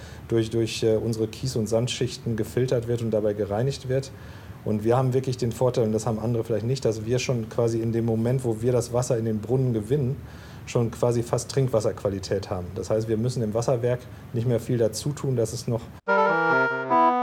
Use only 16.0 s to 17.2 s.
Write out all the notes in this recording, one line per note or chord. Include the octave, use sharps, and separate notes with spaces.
G3 A#4
A4
E3 A#4
C3
C3
B3 E4